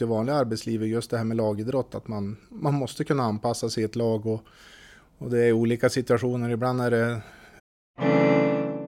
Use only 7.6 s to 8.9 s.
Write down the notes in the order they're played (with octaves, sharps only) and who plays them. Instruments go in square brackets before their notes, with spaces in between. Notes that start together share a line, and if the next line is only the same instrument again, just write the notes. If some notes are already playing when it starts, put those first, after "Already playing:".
[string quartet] C#3 E3 F#3 A3 C4 D4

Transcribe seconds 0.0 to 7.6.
vanliga arbetslivet, just det här med lagidrott. Att man, man måste kunna anpassa sig i ett lag och, och det är olika situationer. Ibland är det